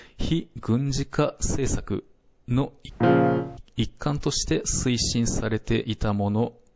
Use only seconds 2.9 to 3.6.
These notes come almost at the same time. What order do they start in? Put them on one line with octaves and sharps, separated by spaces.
A#2 F3 C#3